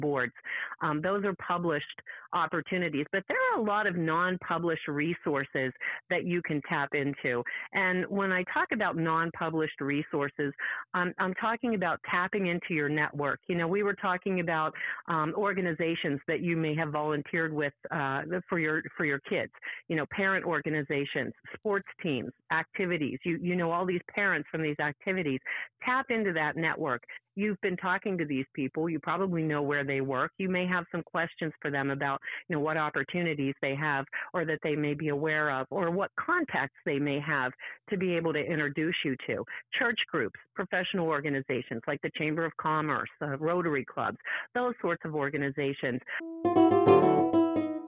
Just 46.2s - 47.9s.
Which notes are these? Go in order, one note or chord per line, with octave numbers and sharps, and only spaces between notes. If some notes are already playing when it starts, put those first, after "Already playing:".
Already playing: E4
F4
E4 F#4
F4 G4
D3 F#3 B3 D4 F4 G4
E4 F#4
E4
E4
D#4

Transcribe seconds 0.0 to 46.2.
boards. Um, those are published opportunities, but there are a lot of non-published resources that you can tap into. And when I talk about non-published resources, um, I'm talking about tapping into your network. You know, we were talking about um, organizations that you may have volunteered with uh, for your for your kids. You know, parent organizations, sports teams, activities. You you know all these parents from these activities. Tap into that network you've been talking to these people. You probably know where they work. You may have some questions for them about, you know, what opportunities they have or that they may be aware of or what contacts they may have to be able to introduce you to. Church groups, professional organizations like the Chamber of Commerce, uh, Rotary clubs, those sorts of organizations